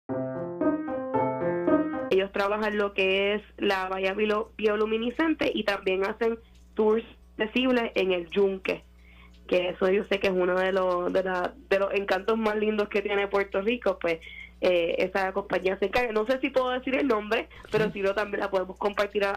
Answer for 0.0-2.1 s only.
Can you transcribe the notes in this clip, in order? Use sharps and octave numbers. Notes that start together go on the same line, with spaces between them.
C3
F3
D#4
C4
C3 A4
F3
D#4
C4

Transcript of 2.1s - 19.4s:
Ellos trabajan lo que es la valla bioluminiscente y también hacen tours accesibles en el yunque, que eso yo sé que es uno de los, de, los encantos más lindos que tiene Puerto Rico, pues eh, esa compañía se encarga. No sé si puedo decir el nombre, pero si no, también la podemos compartir a,